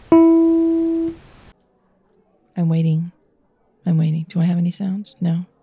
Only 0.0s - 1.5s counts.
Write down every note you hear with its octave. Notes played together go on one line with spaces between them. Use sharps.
E4